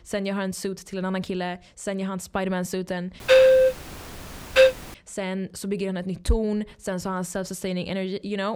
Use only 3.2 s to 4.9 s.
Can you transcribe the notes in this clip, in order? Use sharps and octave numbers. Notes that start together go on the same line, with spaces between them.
C5
C5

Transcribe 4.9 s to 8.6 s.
Sen så bygger han ett nytt torn. Sen så har han self-sustaining energy, you know.